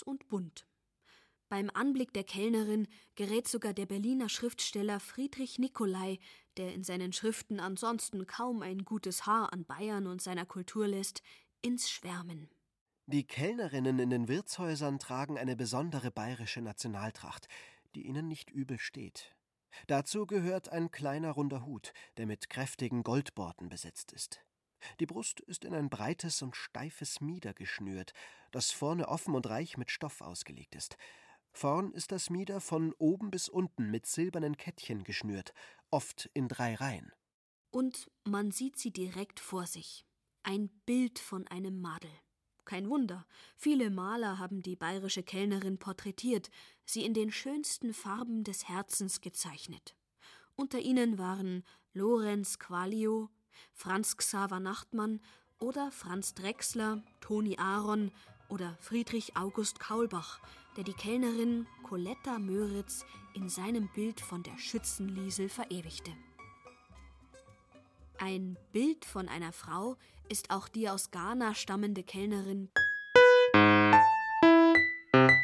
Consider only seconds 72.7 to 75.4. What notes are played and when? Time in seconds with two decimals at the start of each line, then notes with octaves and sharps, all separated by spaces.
72.76 G#6
73.16 B4
73.54 G#2
73.93 A5
74.43 E4
74.75 B6
75.14 C3
75.29 B6